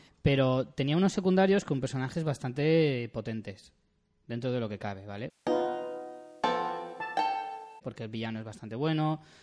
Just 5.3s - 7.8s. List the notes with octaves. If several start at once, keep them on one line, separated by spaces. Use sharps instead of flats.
B3 D#4 F4
F3 B3 C4 A4 G5
A5
A4 G5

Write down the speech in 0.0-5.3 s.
pero tenía unos secundarios con personajes bastante potentes, dentro de lo que cabe, ¿vale?